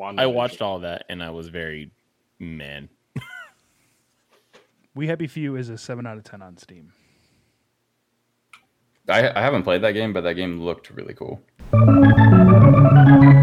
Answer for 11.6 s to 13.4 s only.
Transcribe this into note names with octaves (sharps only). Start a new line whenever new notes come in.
A2 D5
C#4 E5
A2 G#5
A2 A5
F#3 E5
A2 D5
C#3 C#5
D5
C#3
E5
C#3 F#5
C#4 G#5
C#3 B5